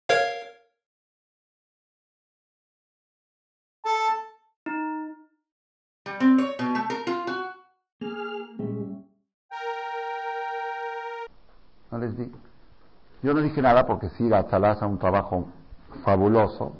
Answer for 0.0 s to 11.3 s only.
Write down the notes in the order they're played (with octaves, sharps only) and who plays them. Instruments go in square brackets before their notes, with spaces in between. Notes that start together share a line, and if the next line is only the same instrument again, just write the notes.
[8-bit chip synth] A#4 C#5 F5
[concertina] A4 [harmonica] A5
[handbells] D#4
[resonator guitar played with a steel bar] G3
C4
C#5
B2
A3
A#4
F4
F#4
[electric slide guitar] A#3 [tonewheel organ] G#4 F6
[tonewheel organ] A#2 G#3 [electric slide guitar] G3 C#4 E5
[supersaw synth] A#4 [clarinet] G5